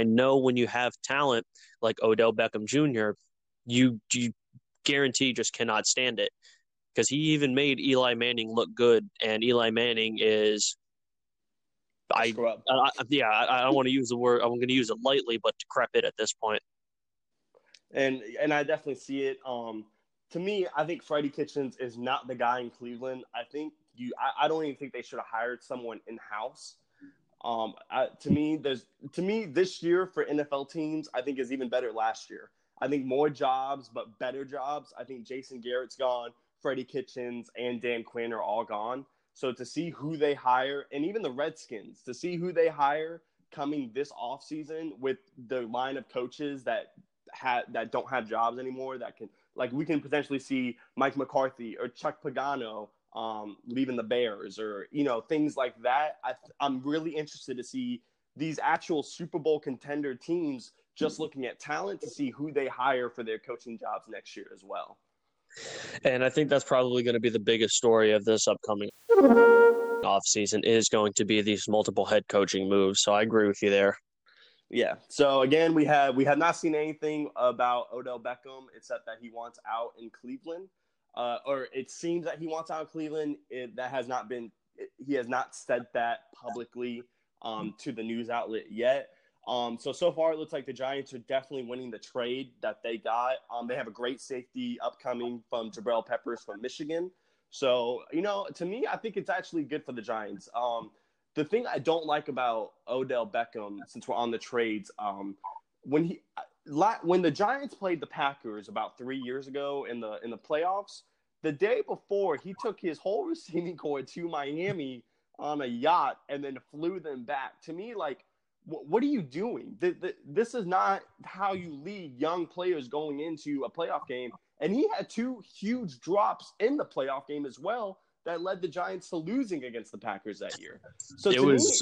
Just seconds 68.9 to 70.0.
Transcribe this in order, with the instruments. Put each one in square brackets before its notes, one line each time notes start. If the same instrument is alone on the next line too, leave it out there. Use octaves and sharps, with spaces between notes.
[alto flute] A#4
G4
C#4
A#3
A#4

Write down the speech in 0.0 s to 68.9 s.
know when you have talent like Odell Beckham Jr., you you guarantee just cannot stand it because he even made Eli Manning look good, and Eli Manning is. I, I, yeah, I, I don't want to use the word. I'm going to use it lightly, but decrepit at this point. And and I definitely see it. Um, to me, I think Freddie Kitchens is not the guy in Cleveland. I think you. I, I don't even think they should have hired someone in house. Um, I, to me, there's to me this year for NFL teams, I think is even better last year. I think more jobs, but better jobs. I think Jason Garrett's gone. Freddie Kitchens and Dan Quinn are all gone. So to see who they hire, and even the Redskins, to see who they hire coming this offseason with the line of coaches that had that don't have jobs anymore, that can like we can potentially see Mike McCarthy or Chuck Pagano um, leaving the Bears, or you know things like that. I, I'm really interested to see these actual Super Bowl contender teams just looking at talent to see who they hire for their coaching jobs next year as well. And I think that's probably going to be the biggest story of this upcoming